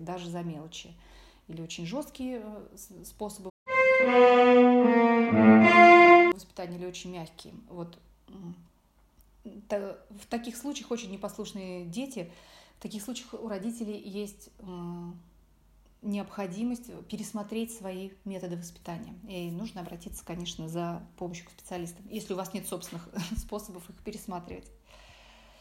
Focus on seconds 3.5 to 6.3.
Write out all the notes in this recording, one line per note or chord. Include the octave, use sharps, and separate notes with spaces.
C5
B3
A#3
A2
F4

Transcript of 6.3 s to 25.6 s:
воспитания, или очень мягкие. Вот в таких случаях очень непослушные дети, в таких случаях у родителей есть необходимость пересмотреть свои методы воспитания. И нужно обратиться, конечно, за помощью к специалистам, если у вас нет собственных способов их пересматривать.